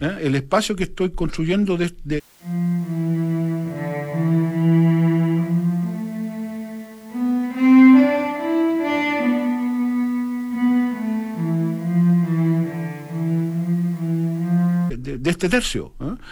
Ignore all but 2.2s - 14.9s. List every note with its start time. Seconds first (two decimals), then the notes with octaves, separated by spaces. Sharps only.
2.41 F3
2.83 E3
3.70 D3
4.13 E3
4.55 E3
5.41 F3
5.83 A3
7.12 B3
7.55 C4
7.97 D4
8.40 E4
8.82 D4
9.25 B3
10.53 B3
10.96 A3
11.38 E3
11.81 F3
12.24 E3
12.67 D3
13.09 E3
13.52 F3
13.95 E3
14.38 F3